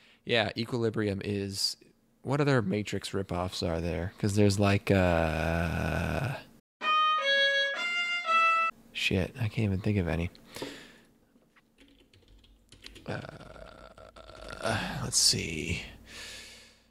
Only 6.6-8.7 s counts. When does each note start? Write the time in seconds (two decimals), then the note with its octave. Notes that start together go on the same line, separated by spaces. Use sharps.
6.81 D#5
7.21 C#5
7.76 F5
8.27 E5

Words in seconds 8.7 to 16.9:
shit. I can't even think of any. Uh, let's see.